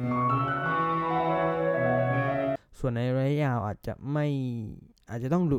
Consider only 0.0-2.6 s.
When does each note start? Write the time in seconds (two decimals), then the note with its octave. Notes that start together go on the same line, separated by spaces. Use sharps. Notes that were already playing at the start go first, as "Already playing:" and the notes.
Already playing: B2
0.11 C#6
0.29 C#3 E6
0.48 F#6
0.65 E3 C#6
0.83 C#6
1.02 B5
1.10 F#5
1.19 E5
1.29 C#5
1.38 B4
1.55 C#5
1.67 C#5
1.74 B2 E5
1.86 F#5
1.98 C#5
2.10 C#3 C#5
2.28 E5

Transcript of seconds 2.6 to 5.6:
ส่วนในระยะยาวอาจจะไม่อาจจะต้อง